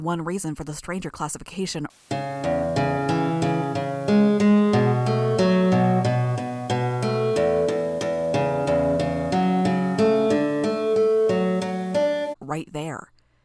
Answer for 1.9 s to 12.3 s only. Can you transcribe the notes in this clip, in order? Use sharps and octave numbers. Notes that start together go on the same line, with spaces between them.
C#3
E2
C#3
E3
C#3
C#3
G#3
G#3
B2
A3
F#3
B2
B2
B2
B2
A3
E2
E2
E2
C#3
E2
C#3
F#3
C#3
A3
D3
A3
A3
F#3
F#3
D4